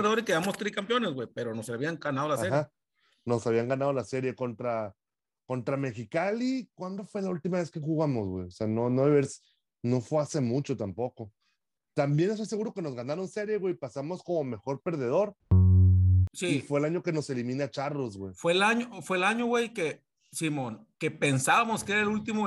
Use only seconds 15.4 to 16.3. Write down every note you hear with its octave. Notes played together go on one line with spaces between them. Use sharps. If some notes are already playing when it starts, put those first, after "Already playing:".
F#2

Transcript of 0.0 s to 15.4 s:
perdedor y quedamos tricampeones, güey, pero nos habían ganado la serie. Nos habían ganado la serie contra, contra Mexicali. ¿Cuándo fue la última vez que jugamos, güey? O sea, no, no, no fue hace mucho tampoco. También estoy seguro que nos ganaron serie, güey. Pasamos como mejor perdedor.